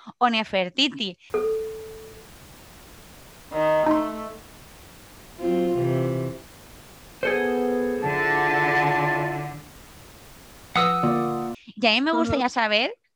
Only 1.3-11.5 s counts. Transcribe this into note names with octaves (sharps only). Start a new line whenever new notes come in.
A4
D#3
A3 D#4 C6
F#3 C4 F4
C3 E3
B3 G#4 A4 C5
D3 E4 F4 A5
F3 B4 F#5 D#6 E6 A#6
D3 A#3 F4 D5 C6